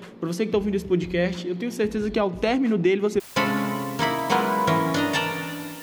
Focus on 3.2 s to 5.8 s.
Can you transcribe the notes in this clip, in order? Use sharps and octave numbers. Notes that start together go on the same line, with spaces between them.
C3 G#3 C#4 F4 A4 B5
A#3 D#4 E4 B5
F#3 G#3 A#3 B3 E4 F4
E3 C#4 A#4
D4 D#5 A#5
A#4 D5 G5 A5 A#5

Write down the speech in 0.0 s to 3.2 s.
para você que está ouvindo esse podcast, eu tenho certeza que ao término dele você